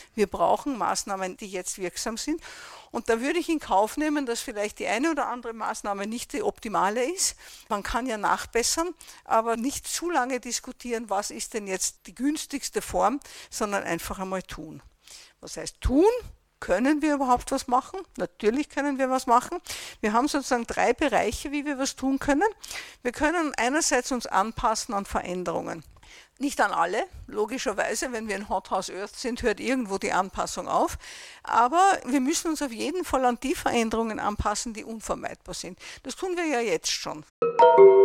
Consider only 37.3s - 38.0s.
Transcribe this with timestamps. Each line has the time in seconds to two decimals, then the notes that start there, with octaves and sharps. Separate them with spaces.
37.42 A#4
37.59 B4 E5 A#5
37.78 G4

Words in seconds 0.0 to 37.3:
Wir brauchen Maßnahmen, die jetzt wirksam sind. Und da würde ich in Kauf nehmen, dass vielleicht die eine oder andere Maßnahme nicht die optimale ist. Man kann ja nachbessern, aber nicht zu lange diskutieren, was ist denn jetzt die günstigste Form, sondern einfach einmal tun. Was heißt tun? Können wir überhaupt was machen? Natürlich können wir was machen. Wir haben sozusagen drei Bereiche, wie wir was tun können. Wir können einerseits uns anpassen an Veränderungen. Nicht an alle, logischerweise, wenn wir in Hothouse Earth sind, hört irgendwo die Anpassung auf. Aber wir müssen uns auf jeden Fall an die Veränderungen anpassen, die unvermeidbar sind. Das tun wir ja jetzt schon.